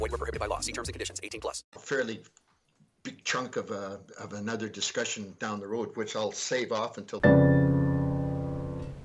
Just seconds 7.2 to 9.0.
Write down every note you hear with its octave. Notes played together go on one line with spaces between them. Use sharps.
F2 C#3 B4 D5 A6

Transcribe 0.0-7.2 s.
Void were prohibited by law. See terms and conditions. 18 plus. a fairly big chunk of, a, of another discussion down the road, which I'll save off until